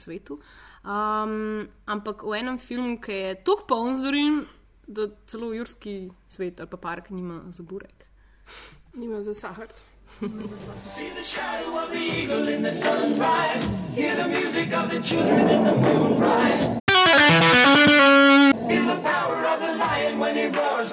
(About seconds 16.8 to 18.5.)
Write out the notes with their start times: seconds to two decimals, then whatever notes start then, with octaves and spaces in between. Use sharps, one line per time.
16.89 G4
16.94 F#4
17.06 E4
17.13 C#4
17.18 D4
17.29 E3
17.41 E3
17.52 B3
17.64 C#4
17.75 D4
17.87 D4
17.99 C#4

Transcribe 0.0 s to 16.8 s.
svetu. Um, ampak v enem filmu, ki je tako poln zverin, da celo jurski svet ali pa park nima za burek. Nima za sahart. See the shadow of the eagle in the sunrise. Hear the music of the children in the moonrise.